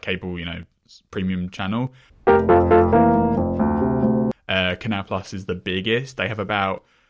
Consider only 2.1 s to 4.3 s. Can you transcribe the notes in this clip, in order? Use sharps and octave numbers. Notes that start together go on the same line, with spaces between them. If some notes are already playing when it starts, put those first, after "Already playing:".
F1 G4 A#4
F2 F4 A4
F1 F4 A4
E3 A#3
F1
F2
D2
C3
D2